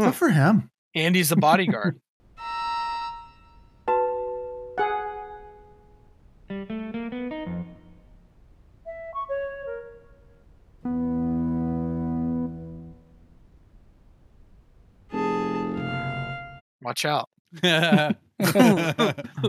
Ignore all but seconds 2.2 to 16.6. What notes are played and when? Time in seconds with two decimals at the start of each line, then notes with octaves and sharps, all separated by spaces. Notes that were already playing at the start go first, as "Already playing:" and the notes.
2.40 A#5 E6
3.88 F#4 B4 A5
4.78 G#4 F#5
6.50 G3
6.70 A3
6.94 A#3
7.12 B3
7.31 D#4
7.46 F2
8.85 E5
9.14 C#6
9.28 C#5
9.66 A#4
10.85 E2 B3
15.12 F1 G#4 A5
15.77 F#1 C3 F5